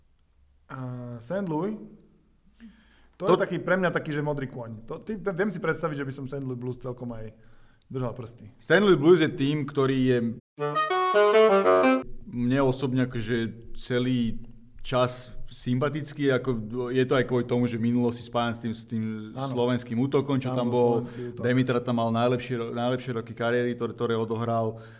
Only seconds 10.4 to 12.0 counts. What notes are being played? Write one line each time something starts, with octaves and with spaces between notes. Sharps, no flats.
D3
D#5
F#4
G#3
A3
G3
F#2
C4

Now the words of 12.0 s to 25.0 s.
mne osobne akože celý čas sympatický, ako je to aj kvôli tomu, že minulo si spájam s tým, s tým slovenským útokom, čo tam, tam bol. Demitra tam mal najlepšie, najlepšie roky kariéry, ktoré, ktoré odohral.